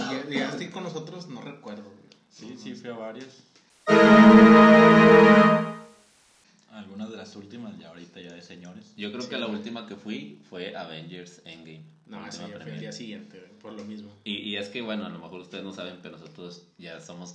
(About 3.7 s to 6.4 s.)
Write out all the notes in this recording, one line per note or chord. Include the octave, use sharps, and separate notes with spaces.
E3 G#3 A3 A#4 D#5 A#6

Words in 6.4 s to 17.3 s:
Algunas de las últimas, ya ahorita ya de señores. Yo creo Sí, que la güey. última que fui fue Avengers Endgame. No, la sí, última yo fui el día siguiente, por lo mismo. Y, y es que, bueno, a lo mejor ustedes no saben, pero nosotros ya somos